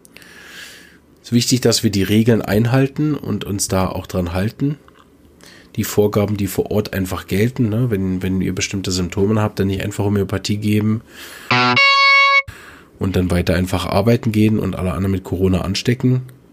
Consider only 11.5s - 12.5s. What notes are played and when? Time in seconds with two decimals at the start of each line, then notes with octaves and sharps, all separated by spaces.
11.51 B2
11.78 C#5